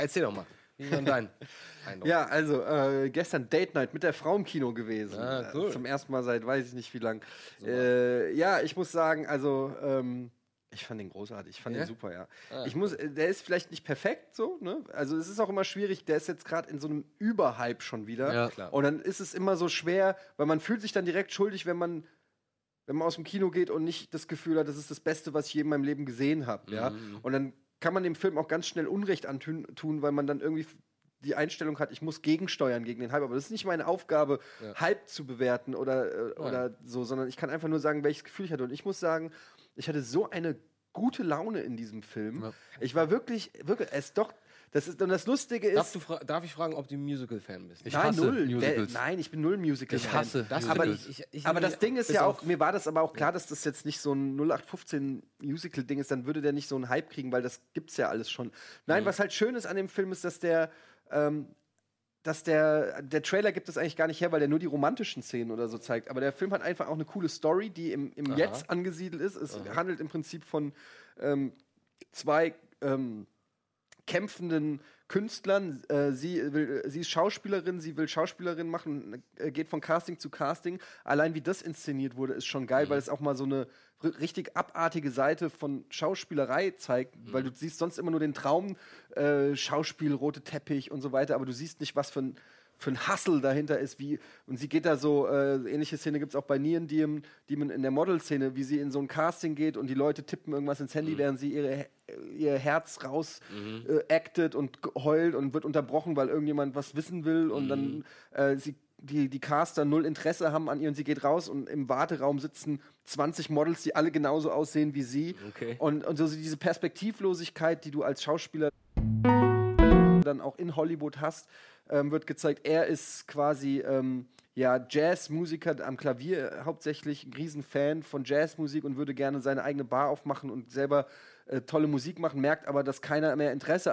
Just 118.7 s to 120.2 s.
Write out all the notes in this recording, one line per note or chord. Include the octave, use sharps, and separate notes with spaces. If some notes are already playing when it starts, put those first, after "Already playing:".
A2
B3 A#5
F#4
A3 E4 B4
D#3 F3 A#3 F#4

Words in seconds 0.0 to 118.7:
erzähl doch mal. Wie war denn dein Eindruck? Ja, also äh, gestern Date Night mit der Frau im Kino gewesen. Ah, cool. Zum ersten Mal seit weiß ich nicht wie lang. Äh, ja, ich muss sagen, also ähm, ich fand den großartig. Ich fand Ja? den super, ja. Ah. Ich muss, äh, der ist vielleicht nicht perfekt so, ne? Also es ist auch immer schwierig. Der ist jetzt gerade in so einem Überhype schon wieder. Ja, klar. Und dann ist es immer so schwer, weil man fühlt sich dann direkt schuldig, wenn man wenn man aus dem Kino geht und nicht das Gefühl hat, das ist das Beste, was ich je in meinem Leben gesehen habe. Ja? Mhm. Und dann kann man dem Film auch ganz schnell Unrecht antun, tun, weil man dann irgendwie die Einstellung hat, ich muss gegensteuern gegen den Hype. Aber das ist nicht meine Aufgabe, Ja. Hype zu bewerten oder, äh, oder so, sondern ich kann einfach nur sagen, welches Gefühl ich hatte. Und ich muss sagen, ich hatte so eine gute Laune in diesem Film. Ich war wirklich, wirklich, es doch, das ist, und das Lustige ist. Darf, darf ich fragen, ob du Musical-Fan bist? nein, null. Der, nein, ich bin null Musical. Ich hasse Das aber, Musicals. Ich- ich- aber das ich- Ding ist ja auch, mir war das aber auch klar, dass das jetzt nicht so ein 0815 Musical-Ding ist, dann würde der nicht so einen Hype kriegen, weil das gibt's ja alles schon. Nein, Mhm. was halt schön ist an dem Film ist, dass der ähm, dass der, der Trailer gibt es eigentlich gar nicht her, weil der nur die romantischen Szenen oder so zeigt. Aber der Film hat einfach auch eine coole Story, die im, im Aha. Jetzt angesiedelt ist. Es Aha. handelt im Prinzip von ähm, zwei ähm, kämpfenden Künstlern. Äh, sie, will, sie ist Schauspielerin, sie will Schauspielerin machen, äh, geht von Casting zu Casting. Allein wie das inszeniert wurde, ist schon geil, weil es auch mal so eine richtig abartige Seite von Schauspielerei zeigt, weil du siehst sonst immer nur den Traum, äh, Schauspiel, rote Teppich und so weiter, aber du siehst nicht, was für ein für ein Hustle dahinter ist, wie, und sie geht da so, äh, ähnliche Szene gibt es auch bei Neon Demon, Demon in der Model-Szene, wie sie in so ein Casting geht und die Leute tippen irgendwas ins Handy, während sie ihre, ihr Herz raus äh, actet und heult und wird unterbrochen, weil irgendjemand was wissen will und dann äh, sie die, die Caster null Interesse haben an ihr und sie geht raus und im Warteraum sitzen 20 Models, die alle genauso aussehen wie sie. Okay. Und, und so diese Perspektivlosigkeit, die du als Schauspieler